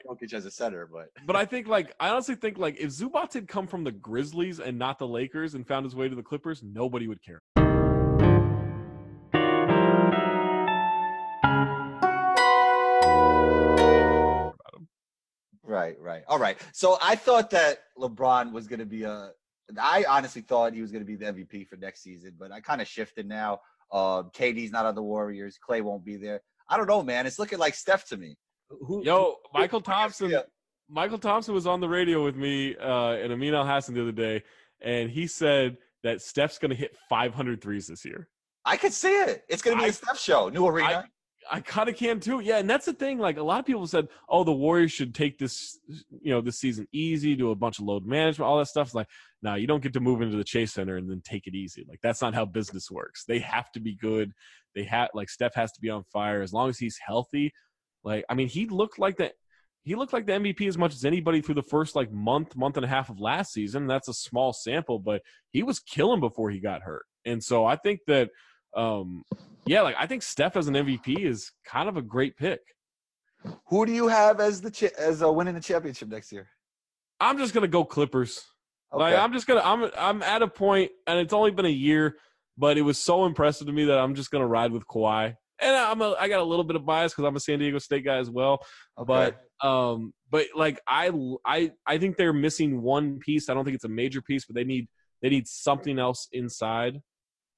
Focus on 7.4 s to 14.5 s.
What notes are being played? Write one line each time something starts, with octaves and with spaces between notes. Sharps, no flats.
D1 C2 D#3
G#2 D3 F3
D#3 F4 F#4 C#5 D5
F3 G3 E4 A#4 C5
F#3 D#4 F#4 E5
A5
C#3 G#3 G#5 B5 F6
F#4
B4 F#5 B5 C6
D#2 B5
A#4 F#5